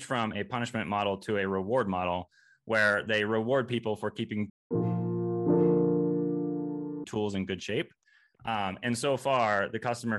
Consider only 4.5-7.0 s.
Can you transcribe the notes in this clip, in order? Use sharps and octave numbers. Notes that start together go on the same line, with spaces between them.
A#2 F3 A#3
D3 F3 A#3 D4